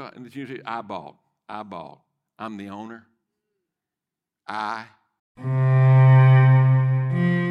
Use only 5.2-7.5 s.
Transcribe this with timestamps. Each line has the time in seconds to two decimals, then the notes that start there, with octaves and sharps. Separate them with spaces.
5.41 C3
7.13 F3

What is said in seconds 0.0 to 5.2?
And the said, I bought. I bought. I'm the owner. I,